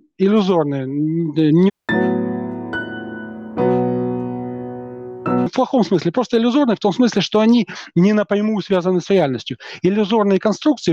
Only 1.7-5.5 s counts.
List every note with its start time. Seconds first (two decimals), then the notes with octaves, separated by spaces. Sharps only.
1.89 A2 F#3 B3 A6
2.73 F#6
3.57 B2 F#3 B3
5.26 B2 F#3 B3 E6